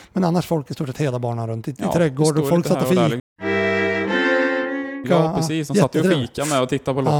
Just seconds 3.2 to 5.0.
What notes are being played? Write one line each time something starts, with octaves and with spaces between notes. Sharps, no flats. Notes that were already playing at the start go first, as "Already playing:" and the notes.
G2 E4 G4 A#4 E5
C4 C#4 F4 A4 C5
C#4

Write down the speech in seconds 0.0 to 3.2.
men annars folk i stort sett hela banan runt. I, Ja, i trädgård och folk satt och fika.